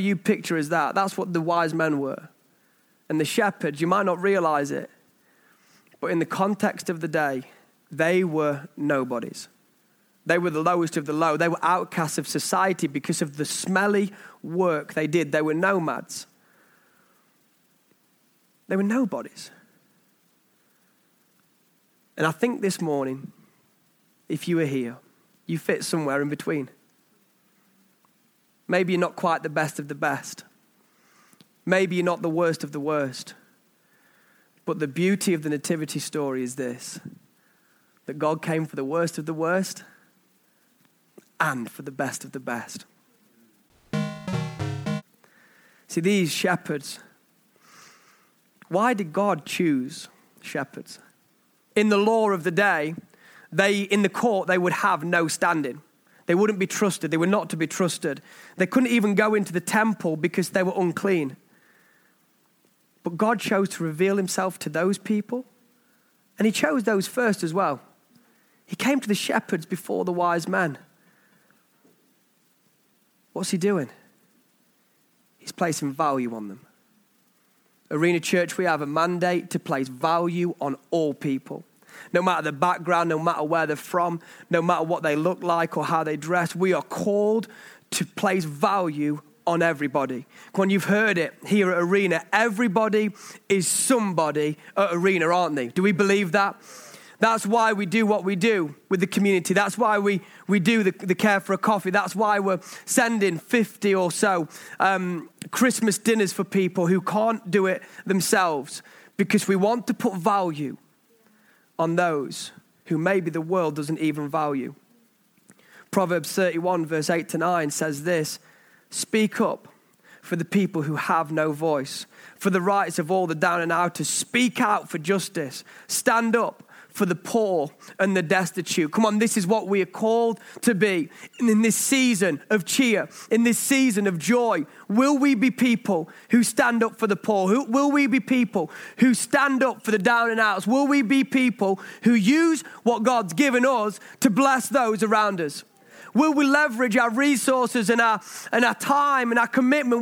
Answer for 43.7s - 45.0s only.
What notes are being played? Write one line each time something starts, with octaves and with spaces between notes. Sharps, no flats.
D#3 G#3
F#3
B2 D#3
G#2 C#3
D#3 G#3